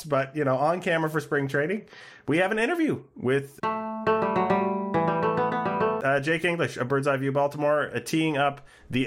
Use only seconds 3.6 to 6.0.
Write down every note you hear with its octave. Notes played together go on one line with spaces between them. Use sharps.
A3
A3
G3
F#3
G3
E3
G3
A3
B3
B3
G3
A3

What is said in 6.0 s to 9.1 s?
uh, Jake English of Bird's Eye View Baltimore, uh, teeing up the